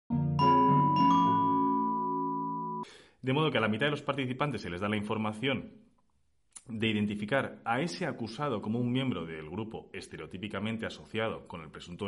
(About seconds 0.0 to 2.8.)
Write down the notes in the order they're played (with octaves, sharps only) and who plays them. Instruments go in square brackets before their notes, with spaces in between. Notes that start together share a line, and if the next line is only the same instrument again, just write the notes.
[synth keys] F2 D3 F3 A#3
[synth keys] G3 C4 F4 G#4 C#5 [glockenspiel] B5
[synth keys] G2 D3 F#3 B3 D#4
[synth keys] F3 A3 C#4 [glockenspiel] B5
[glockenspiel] D6
[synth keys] A2 E3 A3 C#4 F#4